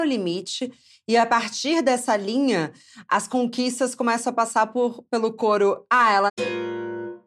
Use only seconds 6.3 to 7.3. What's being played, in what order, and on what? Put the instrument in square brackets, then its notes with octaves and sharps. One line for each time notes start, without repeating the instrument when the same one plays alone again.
[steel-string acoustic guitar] A2 G3 F4 A#4 B4 C#5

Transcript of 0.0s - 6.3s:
é o limite e a partir dessa linha, as conquistas começam a passar por, pelo coro. Ah, ela